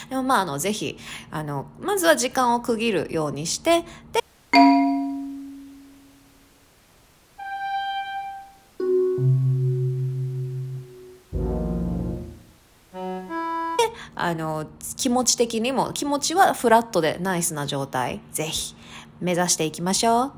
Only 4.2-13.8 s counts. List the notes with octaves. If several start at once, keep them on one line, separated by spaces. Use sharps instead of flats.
C#4 F5
G5
C4 F#4
C3
A1 D#2 B2 F3
F#3
E4